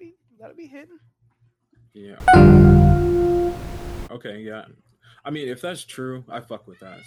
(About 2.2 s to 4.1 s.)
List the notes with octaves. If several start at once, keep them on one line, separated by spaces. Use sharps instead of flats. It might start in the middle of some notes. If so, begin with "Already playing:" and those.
F#5
G1 F2 D3 G3 F4 F5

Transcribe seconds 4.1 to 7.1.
Okay. Yeah. I mean, if that's true, I fuck with that.